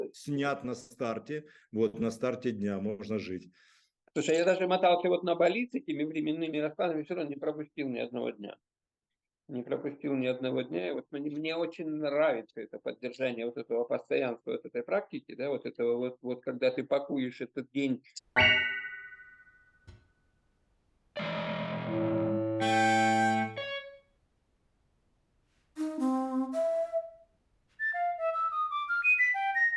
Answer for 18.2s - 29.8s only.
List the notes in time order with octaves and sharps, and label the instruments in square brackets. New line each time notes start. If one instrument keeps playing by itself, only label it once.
[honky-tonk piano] F#6 A#6 B6 C#7 E7 F7
[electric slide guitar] E3 G#3 D5
[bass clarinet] A2
[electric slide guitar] A3 [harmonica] G5
[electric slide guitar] C#5
[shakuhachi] D#4
C4
E5
[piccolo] A6
F5
E5
E6
D#6
D6
F6
D#7
B6
G5
A#6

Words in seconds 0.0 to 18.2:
снят на старте, вот на старте дня можно жить. Слушай, я даже мотался вот на Бали с этими временными раскладами, все равно не пропустил ни одного дня. Не пропустил ни одного дня. И вот мне, мне очень нравится это поддержание вот этого постоянства, вот этой практики, да, вот этого вот, вот когда ты пакуешь этот день